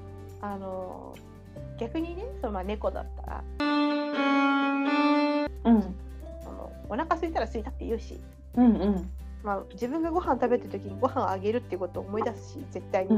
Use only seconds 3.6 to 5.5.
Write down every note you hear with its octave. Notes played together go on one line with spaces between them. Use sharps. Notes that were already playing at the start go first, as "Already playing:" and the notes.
Already playing: D4
C#4
D4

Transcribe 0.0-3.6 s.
あの逆にねそのまあ猫だったら